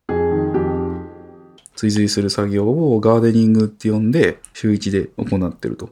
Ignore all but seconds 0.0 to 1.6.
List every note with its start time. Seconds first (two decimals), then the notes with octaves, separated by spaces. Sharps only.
0.09 F2 G#4
0.31 D#3
0.54 F2 G4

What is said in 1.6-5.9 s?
追随する作業をガーデニングって呼んで、週1で行ってると。